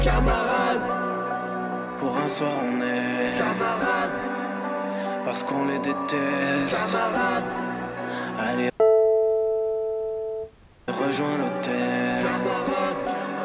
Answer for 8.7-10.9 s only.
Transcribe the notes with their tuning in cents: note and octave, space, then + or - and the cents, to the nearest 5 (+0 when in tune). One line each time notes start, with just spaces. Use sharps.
A4 +0 E5 +0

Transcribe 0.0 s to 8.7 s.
camarades. Pour un soir on est camarades, parce qu'on les déteste. Camarades, allez